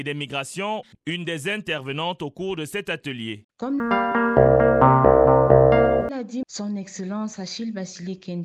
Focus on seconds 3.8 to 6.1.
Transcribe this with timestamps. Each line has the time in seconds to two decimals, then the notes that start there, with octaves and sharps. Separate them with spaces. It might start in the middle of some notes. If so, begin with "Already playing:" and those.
Already playing: A#3
3.91 G3 F5
4.15 A#3
4.37 C2
4.60 A#3
4.81 C3
5.05 C2
5.27 C3
5.50 C2
5.72 A#3 F5